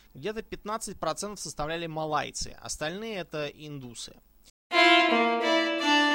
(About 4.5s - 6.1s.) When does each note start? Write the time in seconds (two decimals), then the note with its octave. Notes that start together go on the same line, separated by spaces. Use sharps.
4.72 E4 F4
5.10 A#3
5.41 E4 D5
5.78 D4 D5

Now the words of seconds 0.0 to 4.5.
где-то 15% составляли малайцы, остальные это индусы.